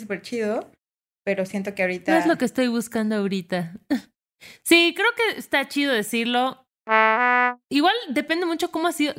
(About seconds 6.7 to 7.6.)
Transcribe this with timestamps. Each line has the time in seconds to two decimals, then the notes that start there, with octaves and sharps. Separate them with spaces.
6.89 A3
7.18 B3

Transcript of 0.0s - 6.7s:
súper chido, pero siento que ahorita... No es lo que estoy buscando ahorita. Sí, creo que está chido decirlo.